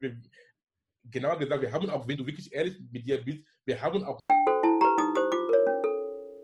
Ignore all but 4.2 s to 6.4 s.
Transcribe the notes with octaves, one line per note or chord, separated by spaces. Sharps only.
D4 G5
F#4 A4 C5
E4 A5
G4 B4 A#5
D#4 D#6
G4 C5 D#6
F4 D6
A#4 C#5
C#4
A4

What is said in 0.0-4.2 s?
Wir, genauer gesagt, wir haben auch, wenn du wirklich ehrlich mit dir bist, wir haben auch